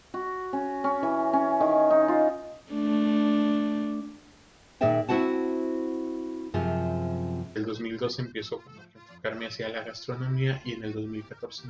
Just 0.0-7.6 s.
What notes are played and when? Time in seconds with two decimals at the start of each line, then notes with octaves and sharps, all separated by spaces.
0.14 F#4
0.53 C#4
0.84 C#4
1.03 E3
1.33 C#4
1.60 D#3
1.90 D#4
2.08 F4
2.73 A3 D4
4.81 A#2 D#3 G#4 D5 E5 G5
5.09 C4 E4 F#4 F#5 A5
6.54 F#2 C3 F3 F4 G#4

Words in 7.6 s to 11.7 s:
el 2012 empiezo a enfocarme hacia la gastronomía y en el 2014